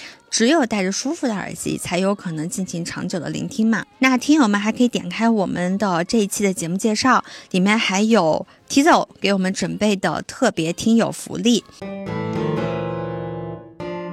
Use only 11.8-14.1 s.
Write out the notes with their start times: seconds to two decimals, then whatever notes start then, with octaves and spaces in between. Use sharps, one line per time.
11.82 G3
12.06 A2 E3
12.35 D#3 F3 G3 A3
12.56 D2 A#2 E3 C#4 C5
13.80 F3 D4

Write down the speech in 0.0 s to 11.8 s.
只有戴着舒服的耳机，才有可能进行长久的聆听嘛。那听友们还可以点开我们的这一期的节目介绍，里面还有 Tizo 给我们准备的特别听友福利，